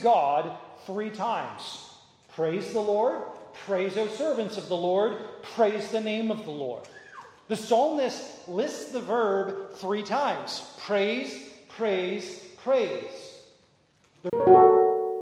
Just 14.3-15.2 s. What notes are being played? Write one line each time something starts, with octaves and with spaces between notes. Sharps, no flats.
A#4
C#5
F#4
A4